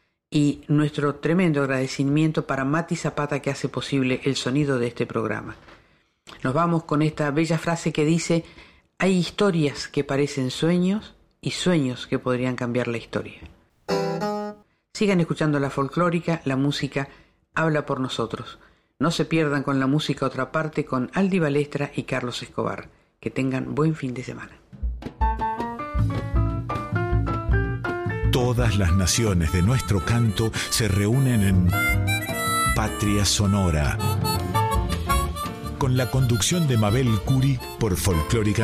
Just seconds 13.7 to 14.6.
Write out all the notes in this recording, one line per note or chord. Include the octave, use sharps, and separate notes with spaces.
E3 G3 C4 E4
G#3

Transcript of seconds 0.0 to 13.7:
Y nuestro tremendo agradecimiento para Mati Zapata que hace posible el sonido de este programa. Nos vamos con esta bella frase que dice, hay historias que parecen sueños y sueños que podrían cambiar la historia.